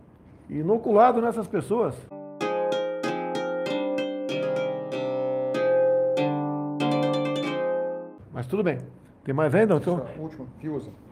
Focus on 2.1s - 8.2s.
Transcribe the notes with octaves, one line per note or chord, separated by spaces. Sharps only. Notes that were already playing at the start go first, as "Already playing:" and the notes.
Already playing: D3 G3 D4
F3 G#3 D#4 G#4
A#4
F3 C4 D#4 G#4
A#4
G3 D4 C5
C5
C3 D#3 G3 A#4
G#4
A#4
C3 G3 D4
F3 C4 D#4 G#4
D3 G3 D4
D3 G3 A#3 C5
D5
C5
D5
C5
D5
F3 G#3 C4 D#4 C5